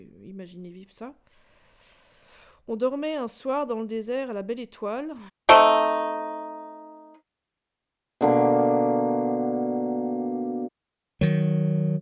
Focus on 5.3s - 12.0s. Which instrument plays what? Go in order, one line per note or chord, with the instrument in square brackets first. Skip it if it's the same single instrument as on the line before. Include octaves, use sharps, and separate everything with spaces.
[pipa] A3 C4 D#4
[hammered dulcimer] B2 D3 A#3
[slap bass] D#3 F#3